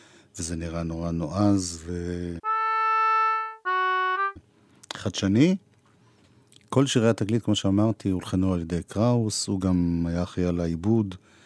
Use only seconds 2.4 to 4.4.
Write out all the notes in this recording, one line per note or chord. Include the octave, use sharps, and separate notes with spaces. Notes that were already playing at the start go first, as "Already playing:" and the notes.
A4
F#4
G4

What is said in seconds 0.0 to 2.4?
וזה נראה נורא נועז